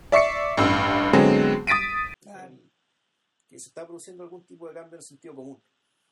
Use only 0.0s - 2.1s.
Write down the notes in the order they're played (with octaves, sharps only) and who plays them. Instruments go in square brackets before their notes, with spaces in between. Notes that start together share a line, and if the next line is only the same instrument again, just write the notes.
[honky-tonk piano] D5 E5 C#6 C7 C#7
A1 G2 E6
D3 F#3 G#3 B3 C4
D#6 A6 B6 D7 D#7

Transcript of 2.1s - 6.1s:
Claro. Que se está produciendo algún tipo de cambio en el sentido común.